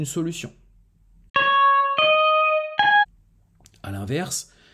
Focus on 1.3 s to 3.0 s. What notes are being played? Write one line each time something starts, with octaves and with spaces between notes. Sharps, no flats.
C#5
D#5
G#5